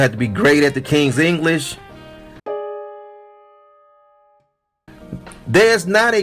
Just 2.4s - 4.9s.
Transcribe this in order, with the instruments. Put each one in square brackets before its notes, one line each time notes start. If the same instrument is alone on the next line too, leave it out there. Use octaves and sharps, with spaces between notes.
[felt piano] G#4 D5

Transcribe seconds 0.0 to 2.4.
have to be great at the King's English.